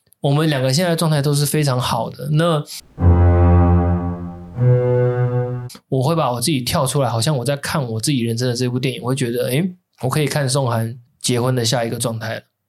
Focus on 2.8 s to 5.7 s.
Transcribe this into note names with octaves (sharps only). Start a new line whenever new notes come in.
F2
B2